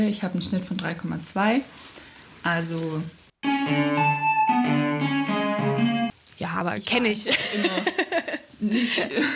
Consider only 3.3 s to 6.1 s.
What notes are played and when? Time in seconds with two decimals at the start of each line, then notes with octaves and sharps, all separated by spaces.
3.44 C#4
3.66 D3
3.97 A5
4.49 B3
4.64 D3
5.01 C#4
5.28 G#3
5.59 C#3
5.78 A#3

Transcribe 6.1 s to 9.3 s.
Ja, aber kenne ich. Immer nicht